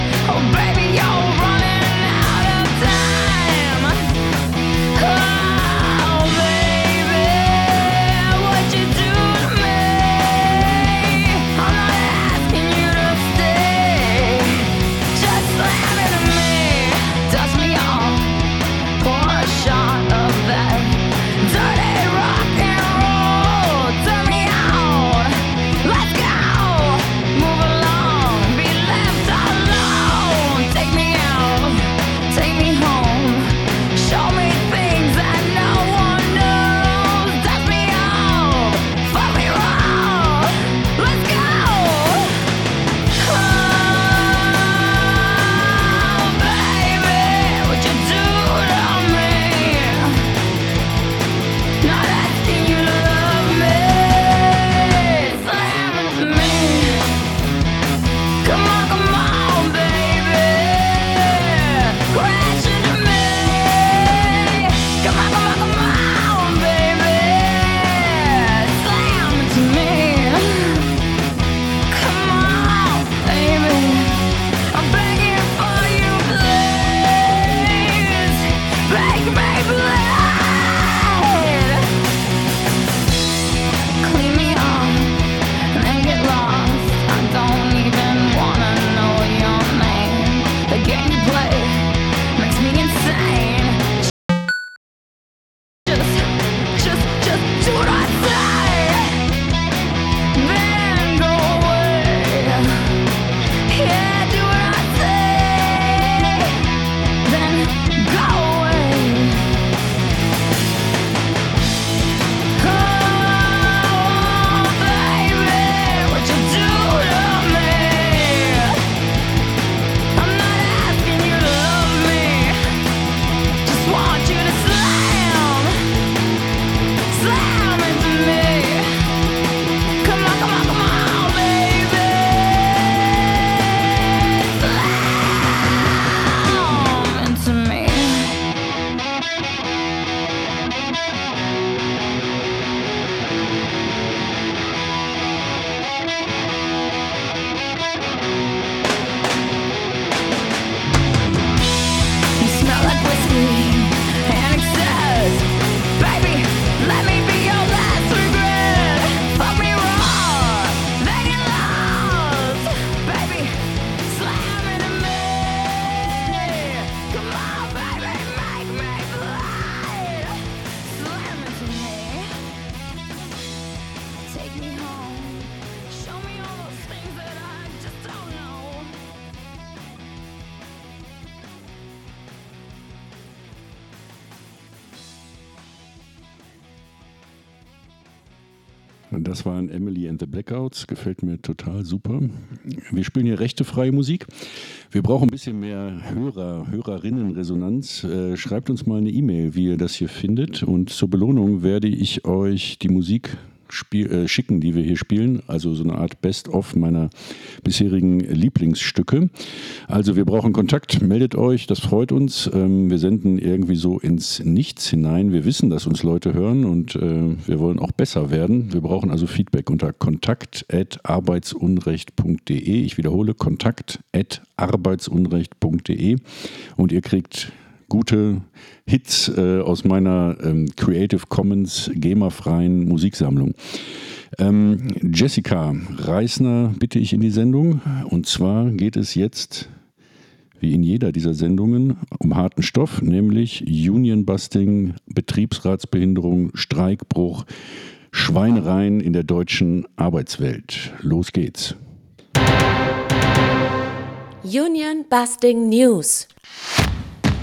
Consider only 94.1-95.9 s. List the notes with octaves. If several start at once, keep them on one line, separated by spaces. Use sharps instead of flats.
F3
F#6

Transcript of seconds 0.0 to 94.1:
Oh, baby,